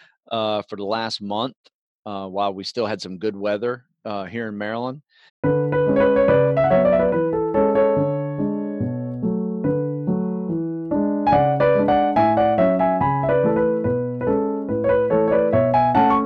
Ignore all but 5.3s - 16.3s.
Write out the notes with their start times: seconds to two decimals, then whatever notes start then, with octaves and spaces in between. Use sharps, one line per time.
5.44 D3 B4
5.72 B4
5.86 G#3 C#4
5.96 C#5
6.00 B4
6.16 C#5
6.28 C#3 B4 D5
6.57 E5
6.64 F#5
6.70 F#3 B3 C#5 E5
6.85 D5
6.92 E5
6.99 B4 D5
7.12 E3 B4
7.33 A4
7.54 G#3 C#4 A4 C#5
7.75 A4 C#5
7.96 D3
8.38 G#3 D4
8.80 B2
9.22 F#3 A3
9.64 D3 B4
10.07 F#3 A3
10.49 E3
10.91 G#3 D4
11.27 G#5
11.32 C#3 D5 F#5
11.60 B4 D5
11.75 G#3 D4
11.88 D5 F#5
12.16 A2 E5 G#5
12.37 D5 F#5
12.58 F#3 C#4 C#5 E5
12.79 E5 G#5
13.01 C#3 G#5 B5
13.23 E5
13.29 B4 D5
13.43 E3 A3 A4
13.56 B4
13.84 B2 B4
14.21 B4
14.26 G#3 C#4 A4
14.69 A2 B4
14.84 C#5
14.89 B4
15.10 E3 A3 A4 C#5
15.28 C#5
15.31 B4 D5
15.53 B2 C#5 E5
15.74 E5 G#5
15.95 A3 C#4 F#5 A5
16.10 C#6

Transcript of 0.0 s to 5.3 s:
uh, for the last month, uh, while we still had some good weather uh, here in Maryland,